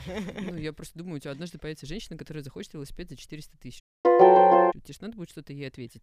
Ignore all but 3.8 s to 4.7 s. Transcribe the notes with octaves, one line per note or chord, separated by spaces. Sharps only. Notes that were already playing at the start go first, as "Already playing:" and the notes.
F4 B4
F#3 A4 G5 A5
C5
F4 C5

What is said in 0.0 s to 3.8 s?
Ну, я просто думаю, у тебя однажды появится женщина, которая захочет велосипед за 400 тысяч.